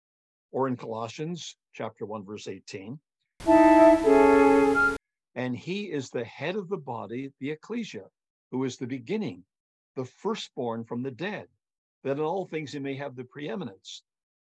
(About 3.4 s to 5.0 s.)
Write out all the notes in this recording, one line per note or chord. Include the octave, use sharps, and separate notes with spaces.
D#4 E4 E5 A5
C#4 G#4 A4
F6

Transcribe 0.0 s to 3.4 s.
Or in Colossians chapter 1, verse 18,